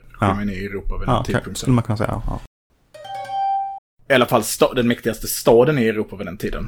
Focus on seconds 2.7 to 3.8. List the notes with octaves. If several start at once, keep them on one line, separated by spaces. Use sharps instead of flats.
D#5
G5
C#5
G5